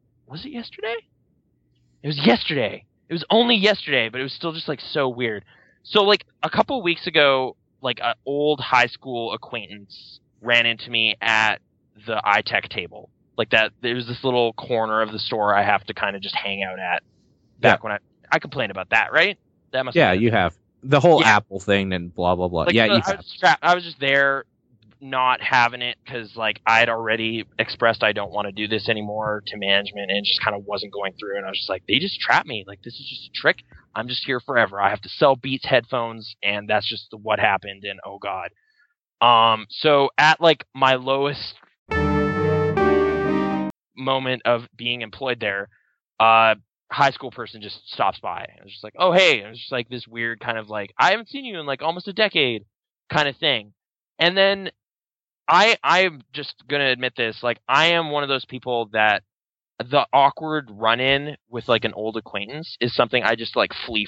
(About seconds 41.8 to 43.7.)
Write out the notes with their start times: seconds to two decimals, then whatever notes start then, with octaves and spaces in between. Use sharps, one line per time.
41.91 D#2 D3 G3 A4
42.33 G2 D#3 F#3
42.77 D#2 D#3 A3 D4 F#4 G4
43.19 D3 G3 C4 D#4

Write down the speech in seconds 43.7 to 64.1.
moment of being employed there, uh, high school person just stops by. I was just like, oh hey, it was just like this weird kind of like I haven't seen you in like almost a decade kind of thing. And then I I'm just gonna admit this, like I am one of those people that the awkward run in with like an old acquaintance is something I just like flee